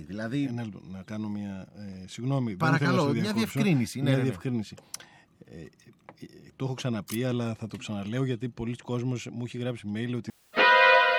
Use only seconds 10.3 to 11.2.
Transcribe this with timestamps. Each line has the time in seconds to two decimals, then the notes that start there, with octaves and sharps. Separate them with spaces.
10.55 B4 C5 D#5 F5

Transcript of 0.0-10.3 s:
Δηλαδή... Ένα, να κάνω μια. Ε, συγγνώμη. Παρακαλώ, μια διευκρίνηση. Μια διευκρίνηση. Ε, το έχω ξαναπεί, αλλά θα το ξαναλέω γιατί πολλοί κόσμος μου έχει γράψει mail ότι